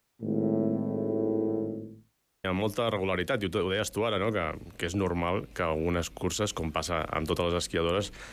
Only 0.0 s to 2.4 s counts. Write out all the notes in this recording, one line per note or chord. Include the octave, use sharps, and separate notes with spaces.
G#1 A2